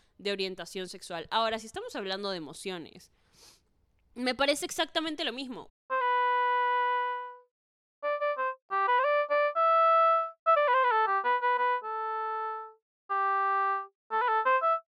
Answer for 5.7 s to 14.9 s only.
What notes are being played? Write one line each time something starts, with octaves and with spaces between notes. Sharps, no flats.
C5
B4
D5
D5
C5
G4
B4
C5
D5
D5
E5
E5
D5
B4
C5
B4
A4
G4
B4
B4
B4
A4
G4
A4
B4
A4
C5
E5